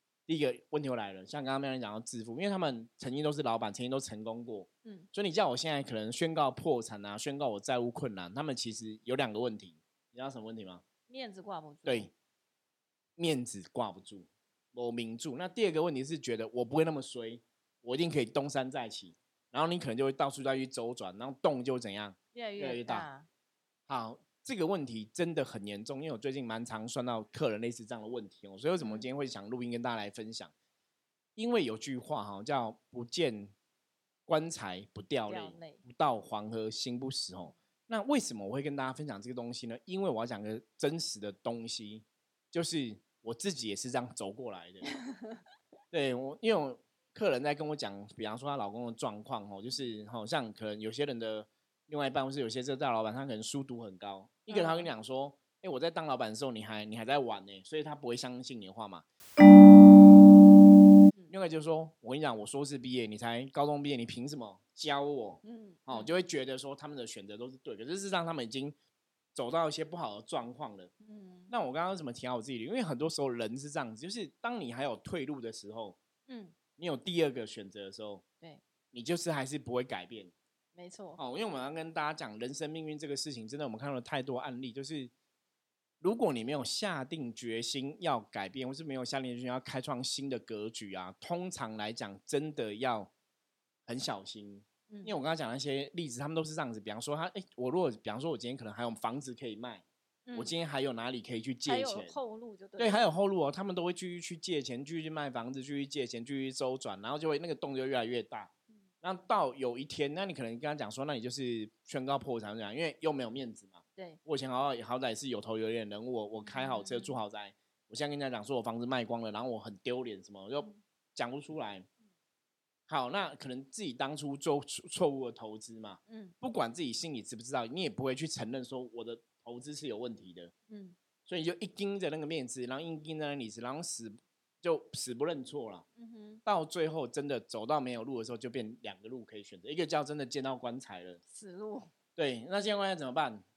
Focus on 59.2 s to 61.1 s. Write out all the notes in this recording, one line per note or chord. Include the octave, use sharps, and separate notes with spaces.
G3 A#3 D4 D5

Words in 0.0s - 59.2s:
第一个问题又来了，像刚刚那人讲到致富，因为他们曾经都是老板，曾经都成功过，嗯，所以你叫我现在可能宣告破产啊，宣告我债务困难，他们其实有两个问题，你知道什么问题吗？面子挂不住。对，面子挂不住，我名住。那第二个问题是觉得我不会那么衰，我一定可以东山再起，然后你可能就会到处再去周转，然后洞就怎样越来越大。好。这个问题真的很严重，因为我最近蛮常算到客人类似这样的问题哦，所以为什么今天会想录音跟大家来分享？因为有句话哈叫“不见棺材不掉泪，不到黄河心不死”哦。那为什么我会跟大家分享这个东西呢？因为我要讲个真实的东西，就是我自己也是这样走过来的。对我，因为客人在跟我讲，比方说她老公的状况哦，就是好像可能有些人的。另外一半或是有些这大老板，他可能书读很高。一个他跟你讲说：“哎，我在当老板的时候，你还你还在玩呢，所以他不会相信你的话嘛。”